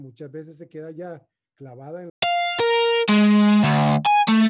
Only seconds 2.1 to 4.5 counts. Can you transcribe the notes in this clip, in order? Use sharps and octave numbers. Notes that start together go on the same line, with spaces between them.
F5
A#4
G#3
D2
G#5
A3